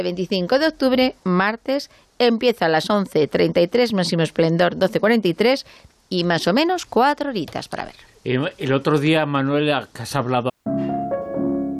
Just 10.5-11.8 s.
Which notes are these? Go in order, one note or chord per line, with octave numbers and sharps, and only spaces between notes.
C#2 C#3 F3 E5
F5
C#5
C#2 C#3 F3 C#5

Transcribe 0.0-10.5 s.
25 de octubre, martes, empieza a las 11.33, máximo esplendor 12.43 y más o menos cuatro horitas para ver. Eh, el otro día, Manuel, que has hablado